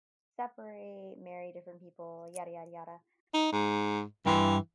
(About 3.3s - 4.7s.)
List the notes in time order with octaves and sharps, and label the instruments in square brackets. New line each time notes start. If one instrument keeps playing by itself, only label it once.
[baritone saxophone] D#4
G#2
[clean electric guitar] G2 G5 C6 [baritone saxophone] E3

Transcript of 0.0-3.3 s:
separate, marry different people, yada yada yada.